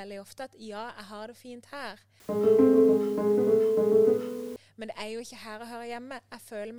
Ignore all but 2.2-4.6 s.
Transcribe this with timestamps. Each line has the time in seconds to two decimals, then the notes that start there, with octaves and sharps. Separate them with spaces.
2.29 G#3
2.43 A3
2.59 C4
2.73 A3
2.88 G#3
3.18 G#3
3.37 B3
3.47 A3
3.77 G#3
3.92 A3
4.07 B3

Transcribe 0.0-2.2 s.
veldig ofte, at ja, jeg har det fint her,